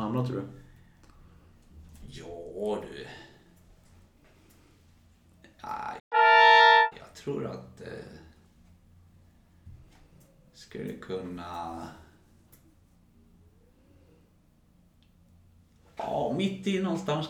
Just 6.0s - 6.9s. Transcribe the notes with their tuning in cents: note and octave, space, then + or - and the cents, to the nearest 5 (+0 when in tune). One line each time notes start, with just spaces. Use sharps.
A#4 +0 E5 +0 A5 +0